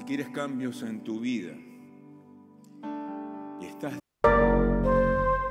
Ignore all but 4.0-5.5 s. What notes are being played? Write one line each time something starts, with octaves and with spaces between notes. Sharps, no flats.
F#1 D3 A#4 D5
C5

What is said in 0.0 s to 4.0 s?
quieres cambios en tu vida estás